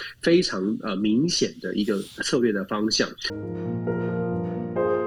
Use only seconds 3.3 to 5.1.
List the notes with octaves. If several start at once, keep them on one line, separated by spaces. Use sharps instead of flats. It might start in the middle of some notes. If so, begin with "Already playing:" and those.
Already playing: G#2 A#4
F3
A#2
F3 A#4
F3
G2
A#3
F4 G#4 C5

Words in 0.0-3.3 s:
非常呃明显的一个策略的方向。